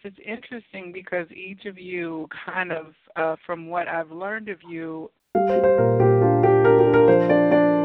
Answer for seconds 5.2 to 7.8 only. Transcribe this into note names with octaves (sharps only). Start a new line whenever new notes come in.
G3 F5
C5
G3
C5
A#2 A#4
A#2 G4
D4 F4
D4 G4
D4 A#4
G4
D4
A#4
F3 C5
D4 D5
D4 D5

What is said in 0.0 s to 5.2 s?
It's interesting because each of you kind of, uh, from what I've learned of you,